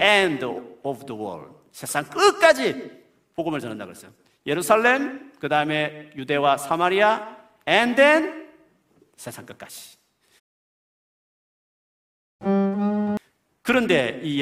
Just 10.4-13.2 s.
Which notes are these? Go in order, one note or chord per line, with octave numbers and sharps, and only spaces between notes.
G3
G#3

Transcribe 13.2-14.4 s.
그런데 이